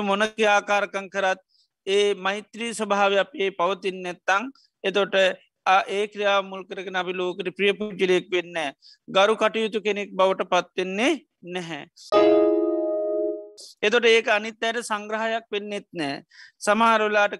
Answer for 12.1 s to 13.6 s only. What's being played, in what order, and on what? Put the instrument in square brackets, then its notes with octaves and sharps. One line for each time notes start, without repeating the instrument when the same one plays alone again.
[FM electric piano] E4 F4 G#4 D#5